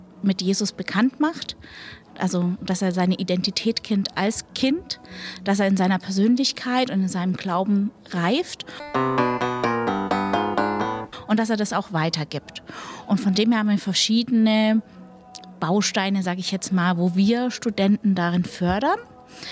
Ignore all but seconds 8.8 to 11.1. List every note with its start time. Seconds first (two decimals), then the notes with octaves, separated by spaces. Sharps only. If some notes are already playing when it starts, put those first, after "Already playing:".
Already playing: D4
8.94 C3 B3
9.18 B2 D4
9.41 B2 B3
9.64 A#2 A#4
9.87 G2 B3
10.11 G2 B3
10.33 G#2 F4
10.58 G#2 D4
10.80 A2 B3